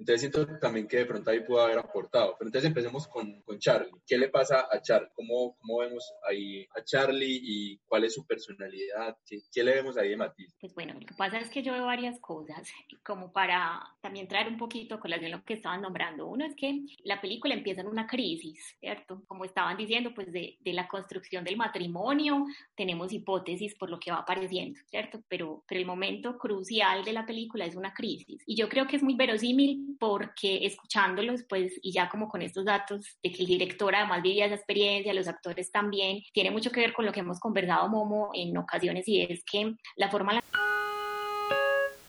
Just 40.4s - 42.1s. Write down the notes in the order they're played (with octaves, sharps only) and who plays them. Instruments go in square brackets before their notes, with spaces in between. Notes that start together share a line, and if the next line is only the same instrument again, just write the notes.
[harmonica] G#4 [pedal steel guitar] F#6
[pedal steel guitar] C#5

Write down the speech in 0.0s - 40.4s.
Entonces siento también que de pronto ahí pudo haber aportado. Pero entonces empecemos con, con Charlie. ¿Qué le pasa a Charlie? ¿Cómo, ¿Cómo vemos ahí a Charlie y cuál es su personalidad? ¿Qué, qué le vemos ahí de Matiz? Pues bueno, lo que pasa es que yo veo varias cosas, como para también traer un poquito con lo que estaban nombrando. Uno es que la película empieza en una crisis, ¿cierto? Como estaban diciendo, pues de, de la construcción del matrimonio, tenemos hipótesis por lo que va apareciendo, ¿cierto? Pero, pero el momento crucial de la película es una crisis. Y yo creo que es muy verosímil porque escuchándolos, pues, y ya como con estos datos de que el director además vivía esa experiencia, los actores también, tiene mucho que ver con lo que hemos conversado, Momo, en ocasiones, y es que la forma en